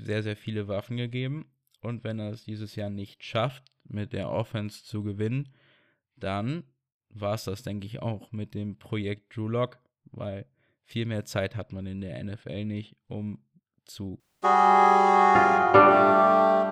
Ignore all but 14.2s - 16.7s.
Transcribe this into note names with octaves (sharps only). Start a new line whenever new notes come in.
G3 F#4 G#4
F4
G3 D4
A3 G4